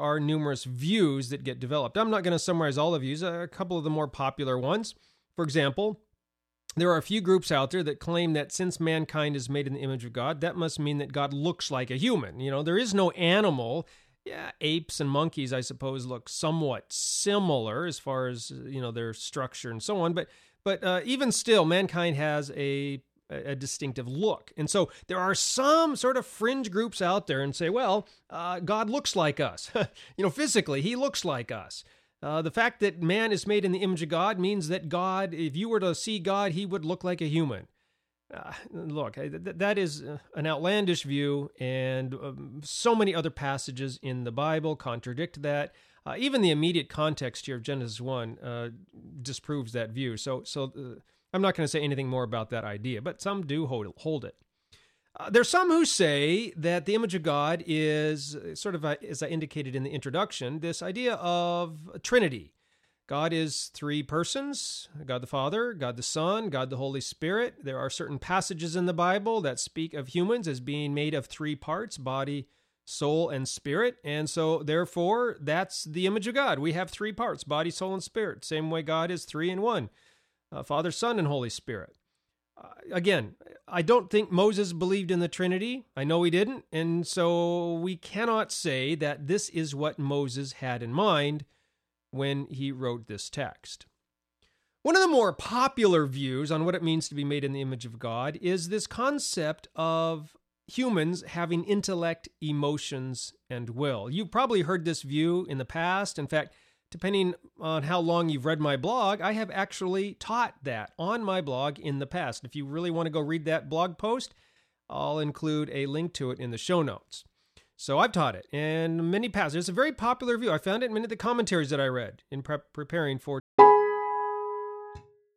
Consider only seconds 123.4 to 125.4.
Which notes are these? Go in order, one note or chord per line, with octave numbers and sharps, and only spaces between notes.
G#4 G#5 B5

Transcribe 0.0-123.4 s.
are numerous views that get developed. I'm not going to summarize all of views, a couple of the more popular ones. For example, there are a few groups out there that claim that since mankind is made in the image of God, that must mean that God looks like a human. You know, there is no animal. Yeah, apes and monkeys, I suppose, look somewhat similar as far as you know their structure and so on. But but uh, even still, mankind has a a distinctive look. And so there are some sort of fringe groups out there and say, well, uh, God looks like us. you know, physically, he looks like us. Uh, the fact that man is made in the image of God means that God, if you were to see God, he would look like a human. Uh, look, th- that is uh, an outlandish view, and um, so many other passages in the Bible contradict that. Uh, even the immediate context here of Genesis 1 uh, disproves that view. So, so uh, I'm not going to say anything more about that idea, but some do hold, hold it. Uh, there's some who say that the image of God is sort of, a, as I indicated in the introduction, this idea of Trinity. God is three persons God the Father, God the Son, God the Holy Spirit. There are certain passages in the Bible that speak of humans as being made of three parts body, soul, and spirit. And so, therefore, that's the image of God. We have three parts body, soul, and spirit. Same way God is three in one uh, Father, Son, and Holy Spirit. Uh, again, I don't think Moses believed in the Trinity. I know he didn't. And so we cannot say that this is what Moses had in mind when he wrote this text. One of the more popular views on what it means to be made in the image of God is this concept of humans having intellect, emotions, and will. You've probably heard this view in the past. In fact, Depending on how long you've read my blog, I have actually taught that on my blog in the past. If you really want to go read that blog post, I'll include a link to it in the show notes. So I've taught it, and many passages. It's a very popular view. I found it in many of the commentaries that I read in prep preparing for